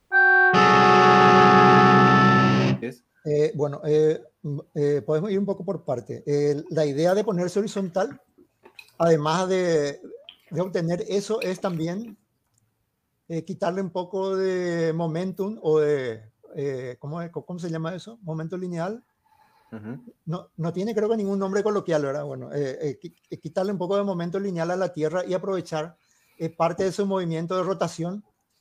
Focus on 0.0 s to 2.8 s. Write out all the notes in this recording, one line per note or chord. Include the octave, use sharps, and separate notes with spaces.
F#4 G5
C2 F#3 G#4 A4